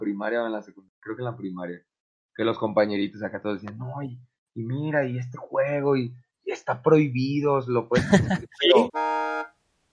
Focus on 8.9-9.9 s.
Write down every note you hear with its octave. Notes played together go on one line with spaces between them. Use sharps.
D#4 A#4 F5 G#5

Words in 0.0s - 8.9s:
primaria o en la secundaria, creo que en la primaria, que los compañeritos acá todos decían, no, y, y mira, y este juego, y está prohibido, lo puedes... Sí,